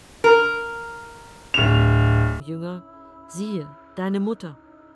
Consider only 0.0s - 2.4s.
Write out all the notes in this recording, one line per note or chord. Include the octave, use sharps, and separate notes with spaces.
A#4
D1 F7